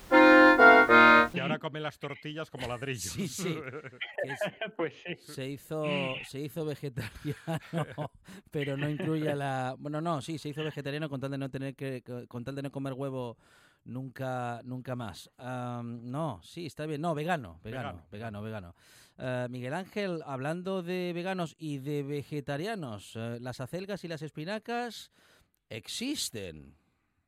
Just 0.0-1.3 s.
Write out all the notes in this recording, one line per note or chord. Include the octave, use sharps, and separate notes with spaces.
C4 D#4 F4
A3 B3 C4 D#4 F#4 F5
A#2 A#3 D#4 F4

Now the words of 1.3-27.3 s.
Y ahora come las tortillas como ladrillos. Sí, sí. pues sí. Se hizo, se hizo vegetariano, pero no incluye la... Bueno, no, sí, se hizo vegetariano con tal de no tener que... con tal de no comer huevo nunca, nunca más. no, sí, está bien. No, vegano, vegano, vegano, vegano. Eh, Miguel Ángel, hablando de veganos y de vegetarianos, eh, las acelgas y las espinacas existen.